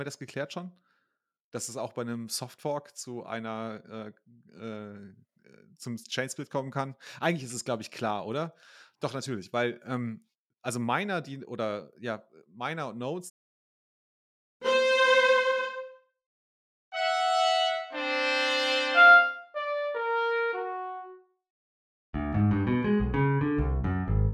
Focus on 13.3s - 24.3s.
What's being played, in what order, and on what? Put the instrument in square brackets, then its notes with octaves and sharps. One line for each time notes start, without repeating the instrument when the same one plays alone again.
[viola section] C5
[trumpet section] E5 F#5
C4 D4 C5
[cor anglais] F5
[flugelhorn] D5
A#4
F#4
[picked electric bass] D2
G#2
G2
B2
G#3
B1
C#3
D3
C2
F#2
G#1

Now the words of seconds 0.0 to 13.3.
das geklärt schon? Dass es auch bei einem Softfork zu einer äh, äh, zum Chainsplit kommen kann. Eigentlich ist es, glaube ich, klar, oder? Doch, natürlich, weil ähm, also Miner, die oder ja, Miner und Nodes,